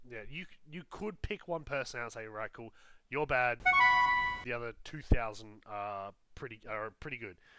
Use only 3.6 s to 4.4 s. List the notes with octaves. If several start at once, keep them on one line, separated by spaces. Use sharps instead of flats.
F#5
C#6
B5